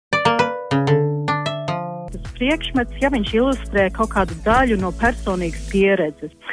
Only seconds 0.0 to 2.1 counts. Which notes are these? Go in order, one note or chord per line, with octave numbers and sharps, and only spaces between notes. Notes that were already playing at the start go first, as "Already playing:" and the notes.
D5
A#3
B4
C#3
D3
D4
E5
F3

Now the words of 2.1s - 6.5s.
tas priekšmets, ja viņš ilustrē kaut kādu daļu no personīgas pieredzes.